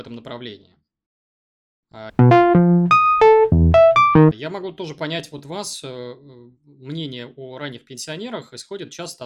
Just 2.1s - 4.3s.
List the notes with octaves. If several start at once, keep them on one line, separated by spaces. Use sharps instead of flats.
B2
F4
F3
D#6
A4
E2
E5
D6
D#3